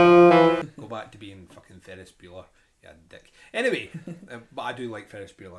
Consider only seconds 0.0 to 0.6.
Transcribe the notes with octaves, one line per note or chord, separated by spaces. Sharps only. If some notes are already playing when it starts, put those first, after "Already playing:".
Already playing: F3
E3